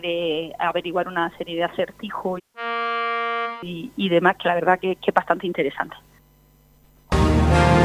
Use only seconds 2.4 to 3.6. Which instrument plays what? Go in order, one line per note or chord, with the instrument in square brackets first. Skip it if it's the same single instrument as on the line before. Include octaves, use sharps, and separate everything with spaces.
[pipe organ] A#3